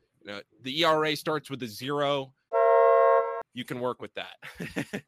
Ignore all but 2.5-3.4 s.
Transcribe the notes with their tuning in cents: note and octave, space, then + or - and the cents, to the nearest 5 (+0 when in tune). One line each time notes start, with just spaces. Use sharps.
A#4 +0 C#5 -45 E5 +40